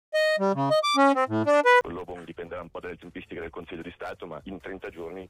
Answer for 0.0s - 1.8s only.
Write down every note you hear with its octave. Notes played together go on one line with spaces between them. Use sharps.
D#5
G3
C#3
D#5
D6
C#4
C4
A2
D4
B4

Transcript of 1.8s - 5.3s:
Quello dipenderà un po' dalle tempistiche del Consiglio di Stato, ma in 30 giorni in